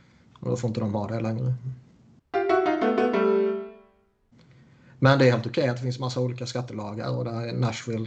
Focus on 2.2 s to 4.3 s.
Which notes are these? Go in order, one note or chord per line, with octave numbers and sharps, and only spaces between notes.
F4 G4
E4 F#4
D#4 F4
A3 B3
A3 B3
G3 A3